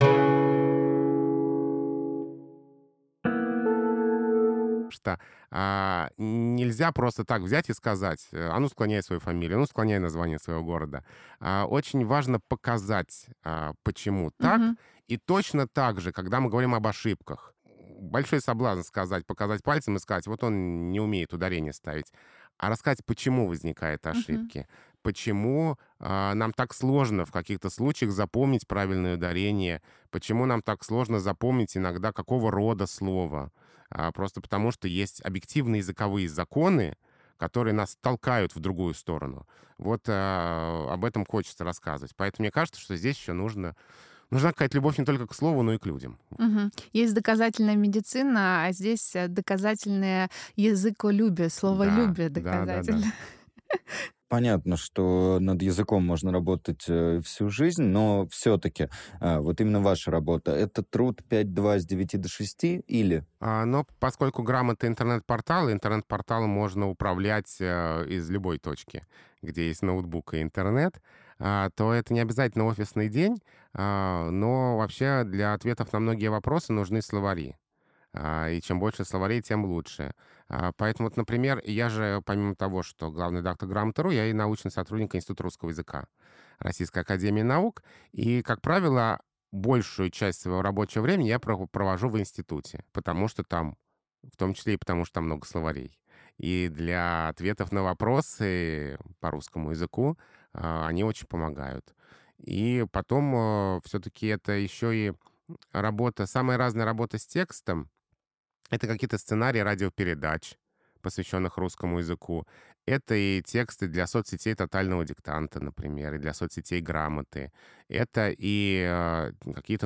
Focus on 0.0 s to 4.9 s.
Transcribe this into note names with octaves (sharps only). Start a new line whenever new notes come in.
C#3 E3
A#3 B3 E4
A4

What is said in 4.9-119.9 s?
что а, нельзя просто так взять и сказать, а ну, склоняй свою фамилию, а ну, склоняй название своего города. А, очень важно показать, а, почему так. Mm-hmm. И точно так же, когда мы говорим об ошибках, большой соблазн сказать, показать пальцем и сказать, вот он не умеет ударение ставить а рассказать, почему возникают ошибки, uh-huh почему э, нам так сложно в каких-то случаях запомнить правильное ударение, почему нам так сложно запомнить иногда какого рода слово. А, просто потому, что есть объективные языковые законы, которые нас толкают в другую сторону. Вот э, об этом хочется рассказывать. Поэтому мне кажется, что здесь еще нужно нужна какая-то любовь не только к слову, но и к людям. Угу. Есть доказательная медицина, а здесь доказательное языколюбие, словолюбие да, доказательное. Да, да, да. Понятно, что над языком можно работать э, всю жизнь, но все-таки а, вот именно ваша работа, это труд 5-2 с 9 до 6 или? А, но поскольку грамота интернет-портал, интернет-портал можно управлять э, из любой точки, где есть ноутбук и интернет, а, то это не обязательно офисный день, но вообще для ответов на многие вопросы нужны словари. А, и чем больше словарей, тем лучше. А, поэтому, вот, например, я же, помимо того, что главный редактор Грамоты.ру, я и научный сотрудник Института русского языка Российской Академии Наук. И, как правило, большую часть своего рабочего времени я провожу в институте, потому что там, в том числе и потому, что там много словарей. И для ответов на вопросы по русскому языку а, они очень помогают. И потом все-таки это еще и работа, самая разная работа с текстом, это какие-то сценарии радиопередач, посвященных русскому языку. Это и тексты для соцсетей тотального диктанта, например, и для соцсетей грамоты. Это и э, какие-то